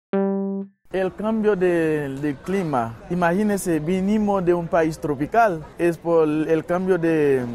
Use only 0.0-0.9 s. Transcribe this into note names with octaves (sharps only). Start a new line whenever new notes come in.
G3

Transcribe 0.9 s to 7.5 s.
El cambio de, clima, imagínense, vinimos de un país tropical, es por el cambio de,